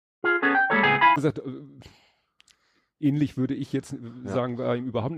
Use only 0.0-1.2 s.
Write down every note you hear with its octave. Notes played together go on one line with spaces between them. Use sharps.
F4 G#4
B3 C#4 G#4 A4
G5
G3 G#3 A#3 A4 A#4 C#5
C#2 A2 B3 C4 G#4 G#5
E4 F5 G#5 B5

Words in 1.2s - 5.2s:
gesagt, äh, ähnlich würde ich jetzt sagen, bei ihm überhaupt.